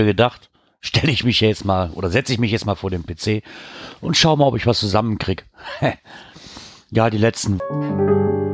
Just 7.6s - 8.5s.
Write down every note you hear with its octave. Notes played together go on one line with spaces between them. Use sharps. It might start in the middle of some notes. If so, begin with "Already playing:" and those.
Already playing: C#5
D3
G2
G4
G2 G#4
G2